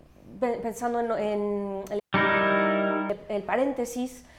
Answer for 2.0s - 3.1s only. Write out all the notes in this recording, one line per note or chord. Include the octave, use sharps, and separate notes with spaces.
G3 D#4 E4 A#4